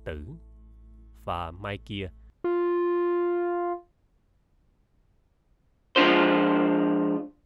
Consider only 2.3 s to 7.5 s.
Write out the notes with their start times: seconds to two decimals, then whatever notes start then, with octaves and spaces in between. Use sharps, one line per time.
2.44 F4
5.96 F3 G#3 D4 F4 C5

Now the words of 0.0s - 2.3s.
tử. Và mai kia,